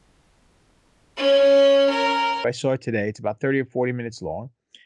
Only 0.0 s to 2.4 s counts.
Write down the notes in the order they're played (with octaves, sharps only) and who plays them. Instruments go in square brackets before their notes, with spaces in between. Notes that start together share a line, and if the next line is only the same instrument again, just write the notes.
[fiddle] C#4
A#4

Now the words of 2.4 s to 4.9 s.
I saw it today. It's about 30 or 40 minutes long.